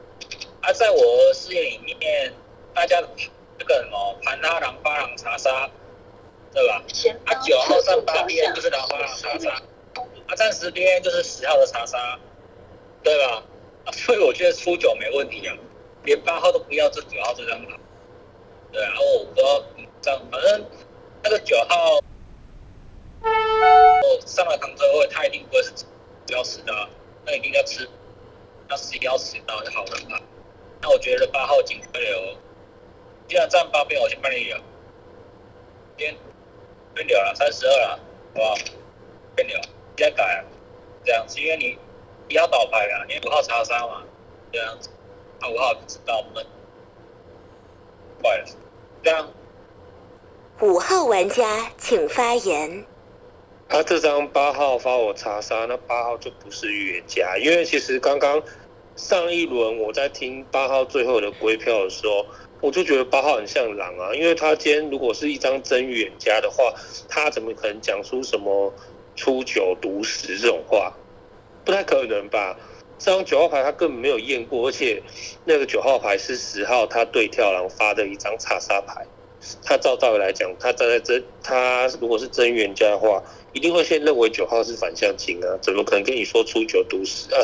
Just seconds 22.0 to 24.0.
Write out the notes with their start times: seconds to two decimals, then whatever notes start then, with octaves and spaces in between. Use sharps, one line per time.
23.24 A4
23.62 F#5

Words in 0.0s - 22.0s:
啊，在我视野里面，大家这个什么盘他狼八狼查杀，对吧？啊，九号上八边就是狼八狼查杀，啊，站十边就是十号的查杀，对吧？啊，所以我觉得出九没问题啊，连八号都不要这九号这张牌，对啊，然后我不知道这样，反正。那个九号